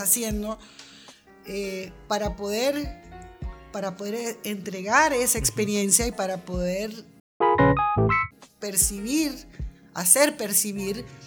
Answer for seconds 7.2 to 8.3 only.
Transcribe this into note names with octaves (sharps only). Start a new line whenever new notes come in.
F4 G#4 A#4 G#5 B5
A#1 C#3 C#4 B4 C6 A#6
G#5 D#6
A1 A2 E3 A3 G4
C6 E6 B6 C#7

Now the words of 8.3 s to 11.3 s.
percibir, hacer percibir